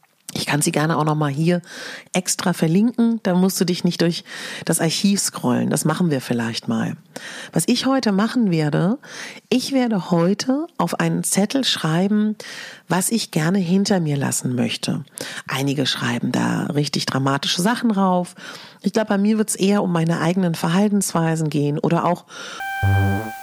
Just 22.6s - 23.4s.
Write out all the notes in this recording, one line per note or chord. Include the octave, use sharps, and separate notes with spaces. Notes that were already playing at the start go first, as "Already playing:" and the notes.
Already playing: G5
G2
A2